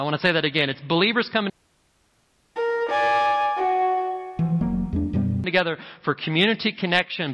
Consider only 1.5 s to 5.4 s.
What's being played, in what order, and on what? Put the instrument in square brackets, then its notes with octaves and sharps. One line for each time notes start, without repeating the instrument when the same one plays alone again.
[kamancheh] A#4
D5 G#5
F#4
[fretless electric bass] E3 F3
F1 F#3 A#3
E2 G#3 D4
F#2 B2 G3 B3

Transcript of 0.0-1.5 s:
want to say that again. It's believers coming